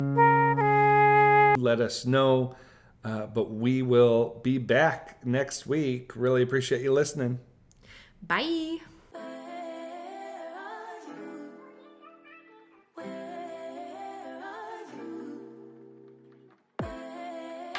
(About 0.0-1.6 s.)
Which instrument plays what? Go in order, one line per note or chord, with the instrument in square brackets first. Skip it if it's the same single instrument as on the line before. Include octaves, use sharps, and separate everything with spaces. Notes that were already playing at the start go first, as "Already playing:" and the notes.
Already playing: [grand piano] C#3
[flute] A#4
A#4
G#4